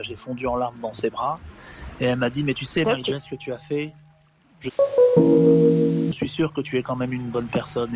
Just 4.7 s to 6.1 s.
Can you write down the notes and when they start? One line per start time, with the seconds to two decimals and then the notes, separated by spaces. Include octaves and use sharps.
4.79 C#5
4.98 B4
5.16 E3 A#3 C#4 E4 A#4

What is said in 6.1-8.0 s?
suis sûr que tu es quand même une bonne personne.